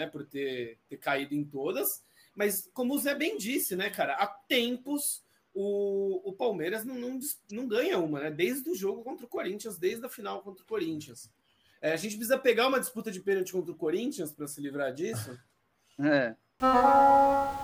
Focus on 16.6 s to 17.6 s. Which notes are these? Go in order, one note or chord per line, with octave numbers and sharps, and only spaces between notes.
C4
B3
C#4